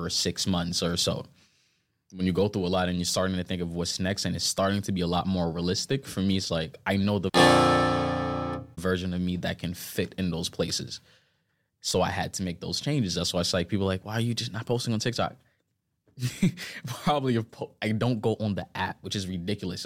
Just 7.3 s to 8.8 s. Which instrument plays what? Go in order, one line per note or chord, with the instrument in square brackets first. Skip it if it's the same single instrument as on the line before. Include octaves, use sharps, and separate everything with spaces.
[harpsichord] F2 A#2 D3 A3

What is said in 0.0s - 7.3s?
or six months or so. When you go through a lot and you're starting to think of what's next and it's starting to be a lot more realistic, for me, it's like I know the